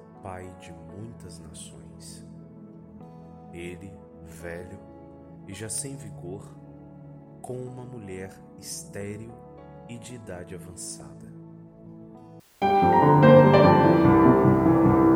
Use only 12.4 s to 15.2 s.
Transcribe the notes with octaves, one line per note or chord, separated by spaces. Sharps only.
G3 G5
F2
A#5
D3
A#3 C5
G3
D5
F2
E3
C2
C3
C2
E3
C2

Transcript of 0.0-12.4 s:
pai de muitas nações. Ele, velho e já sem vigor, com uma mulher estéril e de idade avançada.